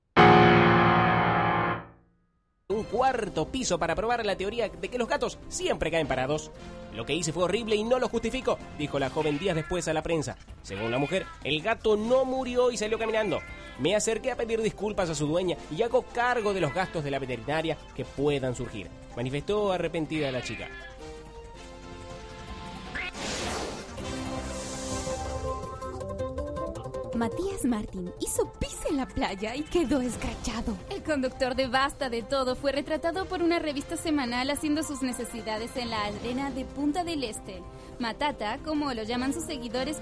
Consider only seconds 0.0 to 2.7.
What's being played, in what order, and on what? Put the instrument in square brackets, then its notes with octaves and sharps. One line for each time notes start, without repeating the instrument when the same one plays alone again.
[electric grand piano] A1 D#2 A#2 F3 G#4 F#5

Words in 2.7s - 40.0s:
un cuarto piso para probar la teoría de que los gatos siempre caen parados. Lo que hice fue horrible y no lo justifico, dijo la joven días después a la prensa. Según la mujer, el gato no murió y salió caminando. Me acerqué a pedir disculpas a su dueña y hago cargo de los gastos de la veterinaria que puedan surgir, manifestó arrepentida la chica. Matías Martín hizo pis en la playa y quedó escrachado. El conductor de Basta de Todo fue retratado por una revista semanal haciendo sus necesidades en la arena de Punta del Este. Matata, como lo llaman sus seguidores,